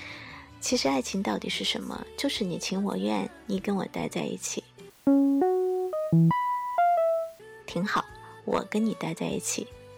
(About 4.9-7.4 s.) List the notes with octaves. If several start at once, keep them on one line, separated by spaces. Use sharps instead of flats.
C#4
F#4
D#5
E3
B5
F5
E5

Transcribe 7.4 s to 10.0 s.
挺好；我跟你待在一起，